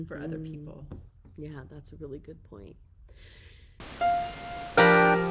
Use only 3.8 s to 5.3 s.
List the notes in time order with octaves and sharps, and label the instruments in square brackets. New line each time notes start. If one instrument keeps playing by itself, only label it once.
[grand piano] F5
[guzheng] F3 G4 B5 [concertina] D4 G5 [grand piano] A#4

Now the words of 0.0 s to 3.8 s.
for other mm-hmm. people. Yeah, that's a really good point.